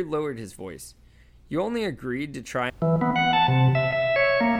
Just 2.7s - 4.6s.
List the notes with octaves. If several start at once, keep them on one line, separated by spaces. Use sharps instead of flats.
E3
B3
F#5
A5
C3
E5
E5
C#5
A#3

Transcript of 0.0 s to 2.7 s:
lowered his voice. You only agreed to try